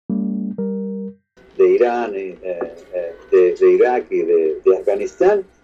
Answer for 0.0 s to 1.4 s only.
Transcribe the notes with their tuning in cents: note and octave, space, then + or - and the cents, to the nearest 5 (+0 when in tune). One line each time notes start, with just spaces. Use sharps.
G3 +15 A#3 -30 C#4 +35
G3 +0 A#4 +0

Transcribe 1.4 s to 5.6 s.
de Irán, de, de, Irak y de, de, Afganistán,